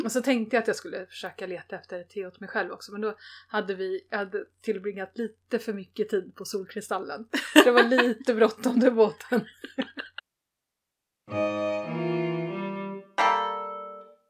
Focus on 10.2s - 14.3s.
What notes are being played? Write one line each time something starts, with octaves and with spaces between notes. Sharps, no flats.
G#2 D#5
E3 A#3 F4
G3
G3 A#3 A4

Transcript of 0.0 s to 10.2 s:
Och så tänkte jag att jag skulle försöka leta efter te åt mig själv också. Men då hade vi jag hade tillbringat lite för mycket tid på Solkristallen. Det var lite bråttom till båten.